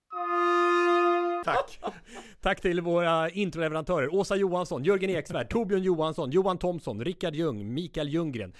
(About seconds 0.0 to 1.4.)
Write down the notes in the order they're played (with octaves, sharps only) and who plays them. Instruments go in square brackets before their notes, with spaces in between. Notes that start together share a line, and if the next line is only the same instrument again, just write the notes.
[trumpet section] F4 D#6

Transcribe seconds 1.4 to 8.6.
Tack. Tack till våra introleverantörer. Åsa Johansson, Jörgen Eksvärd, Torbjörn Johansson, Johan Thomsson, Rickard Ljung, Mikael Ljunggren.